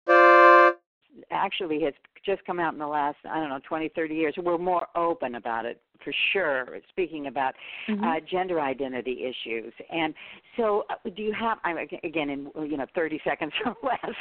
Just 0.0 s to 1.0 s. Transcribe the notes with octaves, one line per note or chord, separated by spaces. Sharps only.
F4 C5 D5